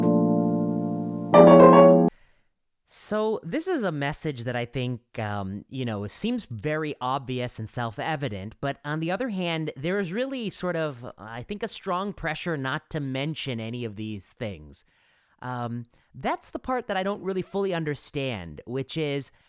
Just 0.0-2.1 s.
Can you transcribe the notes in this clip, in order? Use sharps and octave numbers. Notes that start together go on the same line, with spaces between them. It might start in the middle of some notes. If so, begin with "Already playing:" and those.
Already playing: A#2 F3 A3 D4 F4
F3 G#3 B3 E4 G4 D5
C#5
C5
C#5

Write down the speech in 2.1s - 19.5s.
So, this is a message that I think, um, you know, seems very obvious and self evident. But on the other hand, there is really sort of, I think, a strong pressure not to mention any of these things. Um, that's the part that I don't really fully understand, which is,